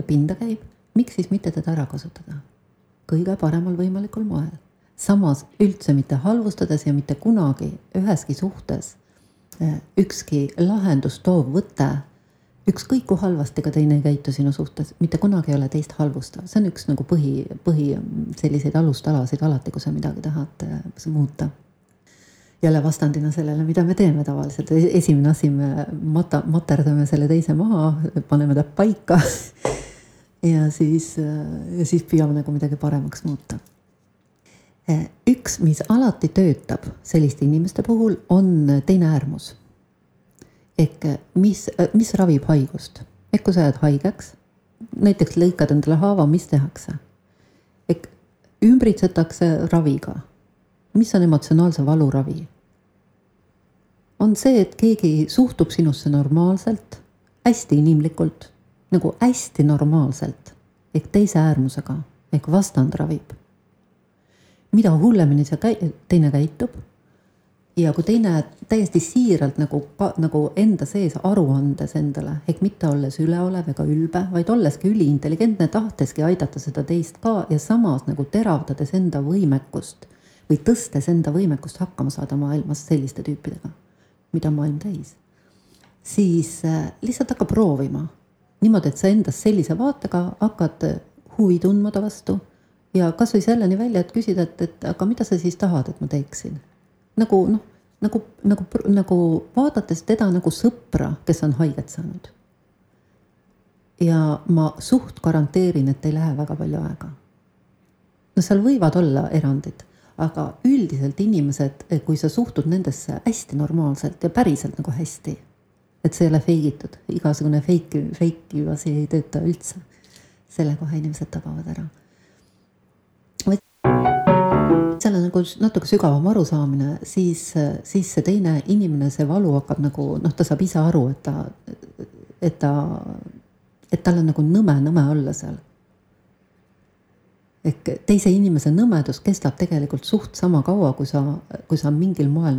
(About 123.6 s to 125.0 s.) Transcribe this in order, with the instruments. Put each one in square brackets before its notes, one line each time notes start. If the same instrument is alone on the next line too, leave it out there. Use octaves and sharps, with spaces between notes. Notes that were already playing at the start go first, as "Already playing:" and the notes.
[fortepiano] B1
F#5
F#3
D2
E3